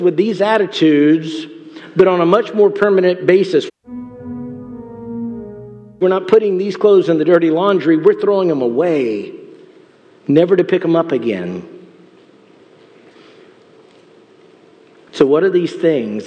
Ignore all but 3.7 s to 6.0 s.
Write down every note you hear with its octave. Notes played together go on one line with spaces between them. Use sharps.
A#1 G#2 B3
G#1 F#2 C#3 B3
G#1 G#2
A#1 G#2 A#3
A#1 A#2
B1 B2 G#3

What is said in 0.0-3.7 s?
with these attitudes but on a much more permanent basis.